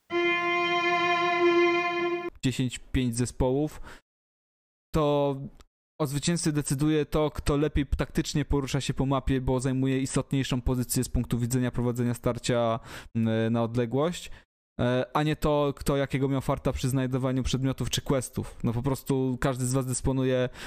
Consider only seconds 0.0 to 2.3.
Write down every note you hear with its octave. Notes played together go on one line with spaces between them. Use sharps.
F4
F4